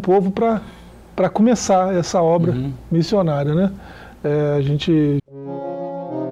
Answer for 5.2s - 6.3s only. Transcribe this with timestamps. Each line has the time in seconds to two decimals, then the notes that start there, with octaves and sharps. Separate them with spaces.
5.29 C#3
5.45 F3 C#4
5.61 F3
5.77 F3
5.93 F3
6.09 C3 D#4